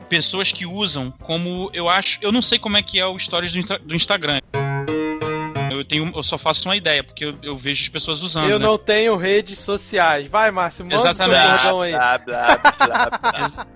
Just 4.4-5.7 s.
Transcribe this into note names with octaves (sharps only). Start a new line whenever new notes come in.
C#3
D#3
D#3
C#3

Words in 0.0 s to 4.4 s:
Pessoas que usam como eu acho. Eu não sei como é que é o stories do, do Instagram.